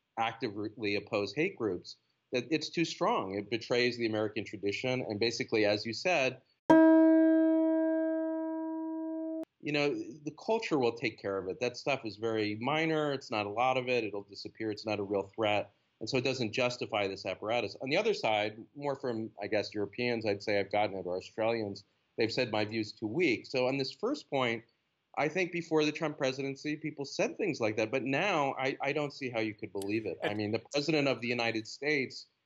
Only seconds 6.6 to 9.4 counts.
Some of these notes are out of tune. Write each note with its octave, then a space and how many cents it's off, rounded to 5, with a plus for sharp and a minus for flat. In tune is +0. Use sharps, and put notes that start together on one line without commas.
E4 -45